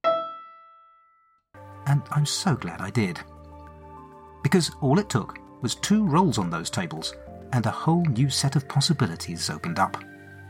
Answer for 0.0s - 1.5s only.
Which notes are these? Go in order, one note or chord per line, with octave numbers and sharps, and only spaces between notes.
E5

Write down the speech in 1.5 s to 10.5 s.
and I'm so glad I did. Because all it took was two rolls on those tables, and a whole new set of possibilities opened up.